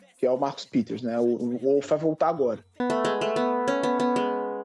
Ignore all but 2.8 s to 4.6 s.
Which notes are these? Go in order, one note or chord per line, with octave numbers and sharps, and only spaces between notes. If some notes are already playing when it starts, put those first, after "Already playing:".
Already playing: B3
A3
G#3
A3
B3
C#4
B3
B3
G#3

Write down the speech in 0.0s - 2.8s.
que é o Marcos Peters, né? O, Wolf vai voltar agora.